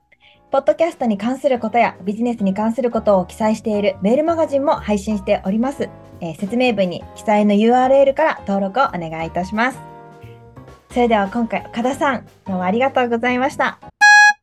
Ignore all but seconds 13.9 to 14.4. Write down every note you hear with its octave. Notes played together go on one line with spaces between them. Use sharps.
G#5